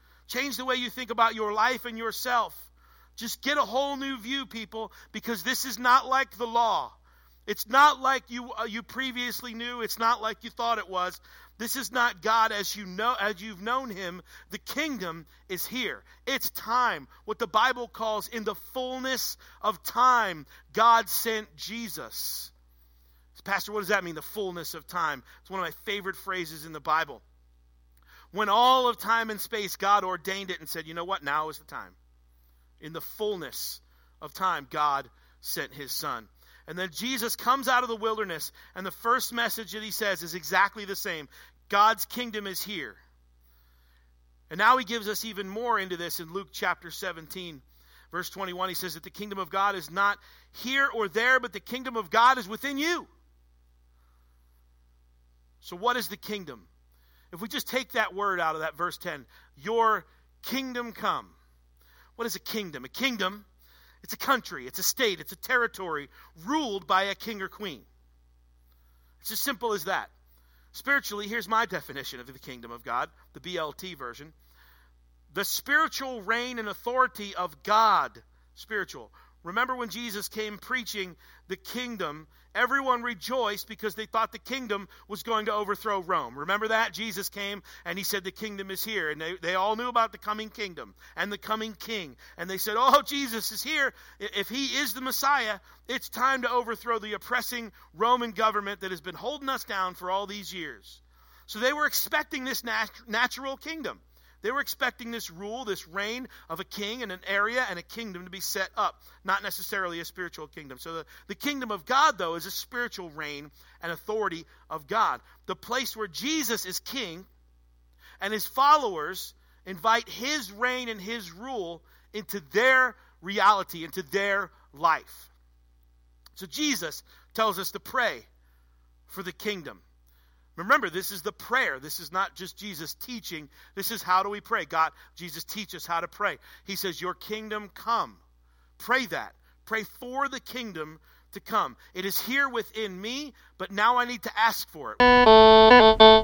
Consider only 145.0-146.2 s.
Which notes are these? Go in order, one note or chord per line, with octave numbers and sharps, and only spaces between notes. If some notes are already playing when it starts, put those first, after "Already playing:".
Already playing: B3
A3
B3
A3
A3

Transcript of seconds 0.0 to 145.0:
Change the way you think about your life and yourself. Just get a whole new view, people, because this is not like the law. It's not like you uh, you previously knew. It's not like you thought it was. This is not God as you know as you've known him. The kingdom is here. It's time. What the Bible calls in the fullness of time, God sent Jesus. Pastor, what does that mean? The fullness of time. It's one of my favorite phrases in the Bible. When all of time and space, God ordained it and said, you know what? Now is the time. In the fullness of time, God sent his son. And then Jesus comes out of the wilderness, and the first message that he says is exactly the same God's kingdom is here. And now he gives us even more into this in Luke chapter 17, verse 21. He says that the kingdom of God is not here or there, but the kingdom of God is within you. So, what is the kingdom? If we just take that word out of that verse 10, your kingdom come. What is a kingdom? A kingdom, it's a country, it's a state, it's a territory ruled by a king or queen. It's as simple as that. Spiritually, here's my definition of the kingdom of God, the BLT version. The spiritual reign and authority of God, spiritual, Remember when Jesus came preaching the kingdom, everyone rejoiced because they thought the kingdom was going to overthrow Rome. Remember that? Jesus came and he said, The kingdom is here. And they, they all knew about the coming kingdom and the coming king. And they said, Oh, Jesus is here. If he is the Messiah, it's time to overthrow the oppressing Roman government that has been holding us down for all these years. So they were expecting this nat- natural kingdom. They were expecting this rule, this reign of a king and an area and a kingdom to be set up, not necessarily a spiritual kingdom. So the, the kingdom of God, though, is a spiritual reign and authority of God. The place where Jesus is king and his followers invite his reign and his rule into their reality, into their life. So Jesus tells us to pray for the kingdom. Remember, this is the prayer. This is not just Jesus teaching. This is how do we pray? God, Jesus teach us how to pray. He says, Your kingdom come. Pray that. Pray for the kingdom to come. It is here within me, but now I need to ask for it.